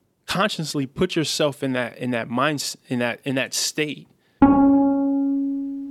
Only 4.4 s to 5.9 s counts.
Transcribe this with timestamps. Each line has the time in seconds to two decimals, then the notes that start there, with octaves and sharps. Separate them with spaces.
4.42 C#4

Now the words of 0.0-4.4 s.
consciously put yourself in that in that mind in that in that state